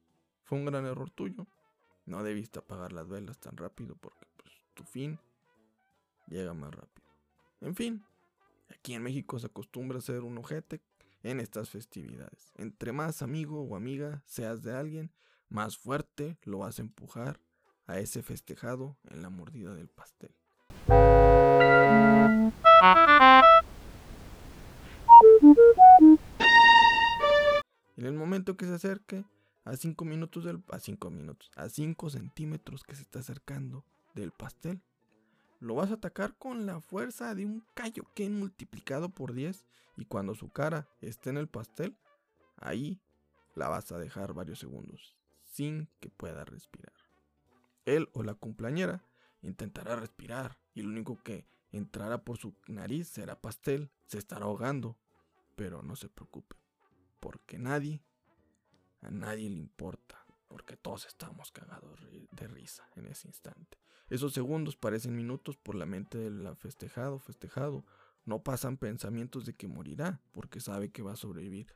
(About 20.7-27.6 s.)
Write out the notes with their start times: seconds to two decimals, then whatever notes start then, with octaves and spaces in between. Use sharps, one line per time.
20.89 G#1 C#3 B4 G5
21.60 F6 B6
21.88 A3
22.65 E5
22.81 F#3
22.95 E4
23.07 D4
23.20 C4
23.42 E5
25.09 A#5
25.22 A4
25.42 D4
25.57 A#4
25.78 F#5
26.00 D#4
26.42 A#5
27.21 D5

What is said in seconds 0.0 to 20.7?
fue un gran error tuyo. No debiste apagar las velas tan rápido porque pues, tu fin llega más rápido. En fin, aquí en México se acostumbra a ser un ojete en estas festividades. Entre más amigo o amiga seas de alguien, más fuerte lo vas a empujar a ese festejado en la mordida del pastel.